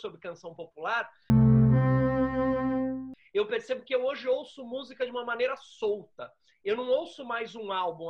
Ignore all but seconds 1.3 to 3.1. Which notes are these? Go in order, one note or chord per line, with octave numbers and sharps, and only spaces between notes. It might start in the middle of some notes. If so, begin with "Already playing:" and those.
Already playing: C2 C3 A3
C4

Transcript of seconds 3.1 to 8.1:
Eu percebo que eu hoje ouço música de uma maneira solta. Eu não ouço mais um álbum.